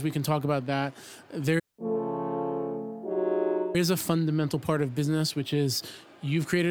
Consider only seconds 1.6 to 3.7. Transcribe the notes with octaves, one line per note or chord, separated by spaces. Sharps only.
C#3 F3 A3
F#3 D#4 F4 G4 G#4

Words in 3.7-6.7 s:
is a fundamental part of business, which is you've created